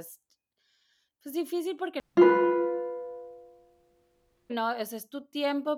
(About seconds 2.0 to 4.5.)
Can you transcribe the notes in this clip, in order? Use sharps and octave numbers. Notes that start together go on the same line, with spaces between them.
F4 B4